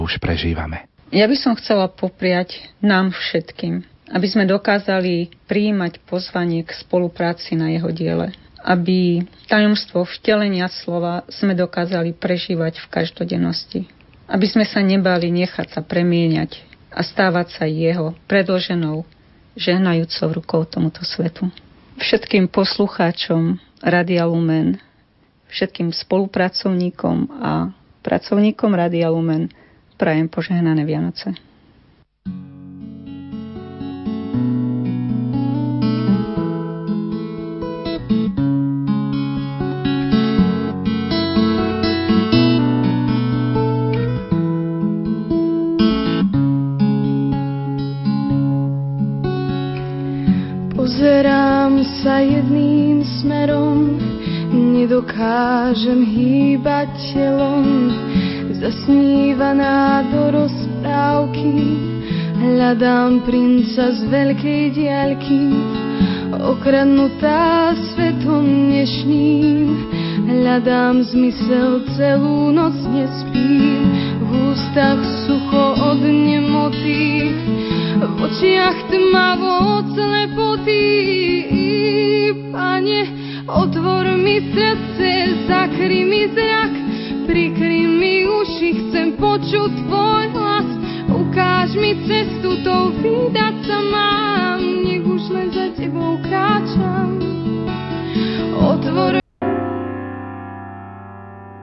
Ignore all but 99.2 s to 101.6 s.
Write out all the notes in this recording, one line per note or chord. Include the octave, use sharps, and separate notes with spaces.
G2 A#2 G3 C4 F4 F#4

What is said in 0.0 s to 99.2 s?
už prežívame? Ja by som chcela popriať nám všetkým, aby sme dokázali prijímať pozvanie k spolupráci na jeho diele aby tajomstvo vtelenia slova sme dokázali prežívať v každodennosti. Aby sme sa nebali nechať sa premieňať a stávať sa jeho predloženou, žehnajúcou rukou tomuto svetu. Všetkým poslucháčom Radia Lumen, všetkým spolupracovníkom a pracovníkom Radia Lumen prajem požehnané Vianoce. Nedokážem hýbať telom, zasnívaná do rozprávky, hľadám princa z veľkej diaľky, okradnutá svetom dnešným, hľadám zmysel celú noc nespím, v ústach sucho od nemoty, v očiach tmavo od slepoty. Pane, otvor mi srdce, zakry mi zrak, prikry mi uši, chcem počuť tvoj hlas, ukáž mi cestu, to vydať sa mám, nech už len za tebou kráčam. Otvor